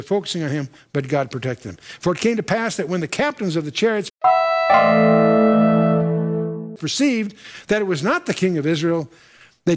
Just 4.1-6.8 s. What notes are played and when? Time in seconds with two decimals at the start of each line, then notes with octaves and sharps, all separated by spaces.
4.24 E5 F#5 B5 E6
4.70 E3 A3 D5 D#5 F5 G5 C6